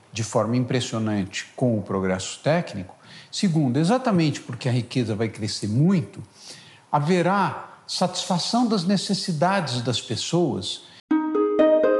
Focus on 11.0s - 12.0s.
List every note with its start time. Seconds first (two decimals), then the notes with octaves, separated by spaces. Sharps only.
11.11 D#4
11.35 G#4
11.59 D#4 D#5
11.83 G#4 C5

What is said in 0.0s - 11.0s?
de forma impressionante com o progresso técnico. Segundo, exatamente porque a riqueza vai crescer muito, haverá satisfação das necessidades das pessoas